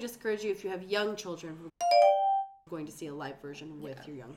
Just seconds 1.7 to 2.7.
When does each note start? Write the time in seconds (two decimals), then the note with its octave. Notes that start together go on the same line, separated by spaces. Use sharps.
1.81 F5
1.91 D5
2.02 G5